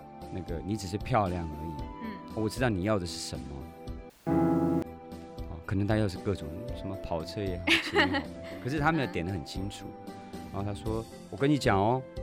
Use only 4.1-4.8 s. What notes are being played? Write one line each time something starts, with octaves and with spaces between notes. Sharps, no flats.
F2 C#3 E3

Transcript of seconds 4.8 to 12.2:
哦，可能他要是各种什么跑车也好，车也好，可是他们有点的很清楚。然后他说：“我跟你讲哦。”